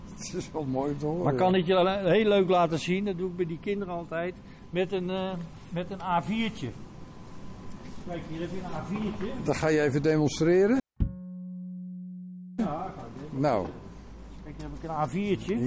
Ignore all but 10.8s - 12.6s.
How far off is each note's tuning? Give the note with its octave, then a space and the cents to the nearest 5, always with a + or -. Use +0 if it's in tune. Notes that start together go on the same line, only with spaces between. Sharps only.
F#3 -35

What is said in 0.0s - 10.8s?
het is wel mooi om te horen. Maar kan ik je heel leuk laten zien, dat doe ik bij die kinderen altijd, met een, eh, met een A4'tje. Kijk, hier heb je een A4'tje. Dan ga je even demonstreren?